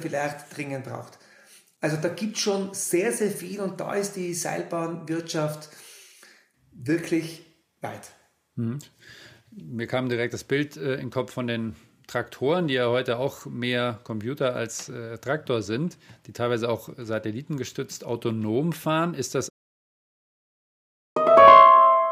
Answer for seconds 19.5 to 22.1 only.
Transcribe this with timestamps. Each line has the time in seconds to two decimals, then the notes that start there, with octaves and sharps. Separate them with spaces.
21.16 D#5
21.27 E5
21.37 C#5
21.47 C6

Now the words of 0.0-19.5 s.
vielleicht dringend braucht. Also da gibt schon sehr, sehr viel und da ist die Seilbahnwirtschaft wirklich weit. Mhm. Mir kam direkt das Bild äh, den Kopf von den Traktoren, die ja heute auch mehr Computer als äh, Traktor sind, die teilweise auch satellitengestützt autonom fahren. Ist das